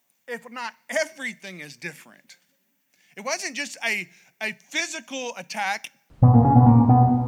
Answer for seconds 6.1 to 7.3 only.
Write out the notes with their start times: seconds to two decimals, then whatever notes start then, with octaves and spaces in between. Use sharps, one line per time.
6.22 B2 B3
6.33 A#2 A#3
6.44 C#3 C#4
6.55 B2 B3
6.66 A#2 A#3
6.89 B2 B3